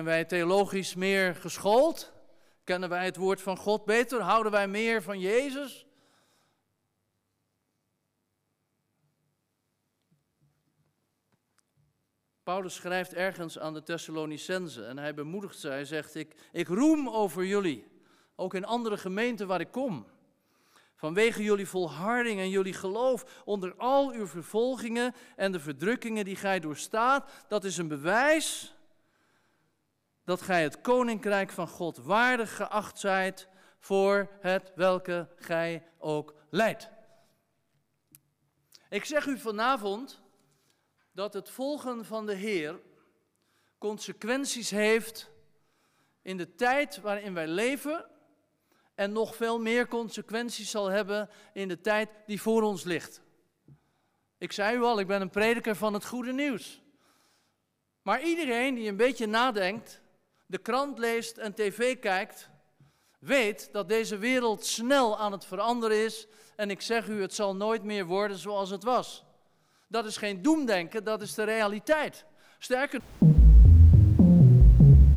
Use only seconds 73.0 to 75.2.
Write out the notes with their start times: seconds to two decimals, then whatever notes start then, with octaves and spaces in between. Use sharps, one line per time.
73.22 D#3
73.38 A1
73.65 E2
73.93 G#2
74.19 F3
74.40 B2
74.61 G#1
74.80 C#3
74.93 C2